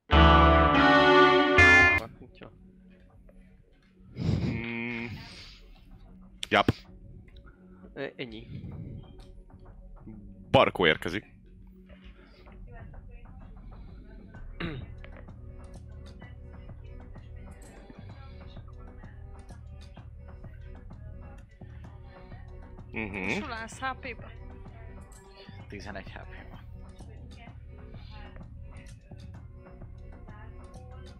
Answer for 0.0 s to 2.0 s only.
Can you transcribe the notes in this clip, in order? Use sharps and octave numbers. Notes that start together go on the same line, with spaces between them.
D2 D3 E3
C#4 D4 F#4
F2 F4